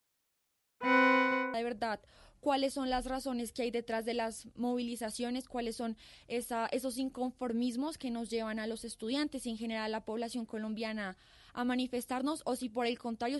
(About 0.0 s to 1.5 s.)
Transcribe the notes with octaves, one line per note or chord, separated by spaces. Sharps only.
C4 B4 C5 F#5